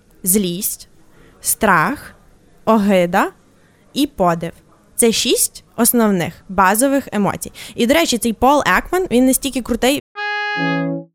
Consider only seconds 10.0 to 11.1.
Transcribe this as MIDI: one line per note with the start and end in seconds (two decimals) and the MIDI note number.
10.17 10.80 68
10.57 10.96 52
10.57 10.96 61